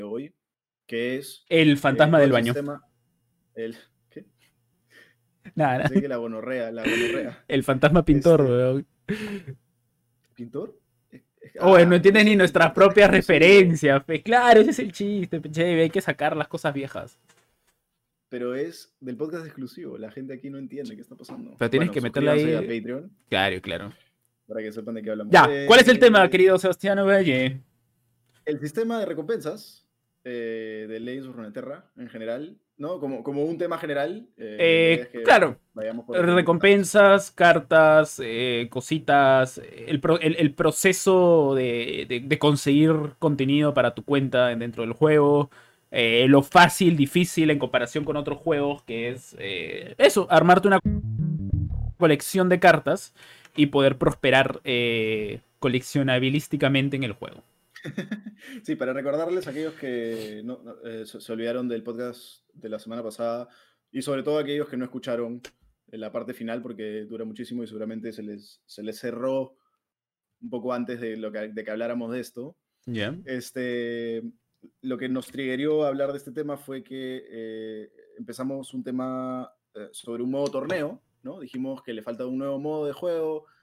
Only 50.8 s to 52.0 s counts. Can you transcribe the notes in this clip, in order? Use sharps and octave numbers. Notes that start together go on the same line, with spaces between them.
C2 F2 D#3 G#3
A2
D#3 F#3
G2
F2 A2 D#3 D4
D1